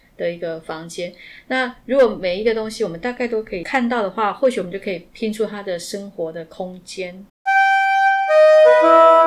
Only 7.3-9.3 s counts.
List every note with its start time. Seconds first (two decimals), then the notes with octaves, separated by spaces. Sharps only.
7.47 G5
8.29 D#5
8.66 B4
8.83 E4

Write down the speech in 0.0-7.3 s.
的一个房间。那如果每一个东西我们大概都可以看到的话，或许我们就可以拼出他的生活的空间。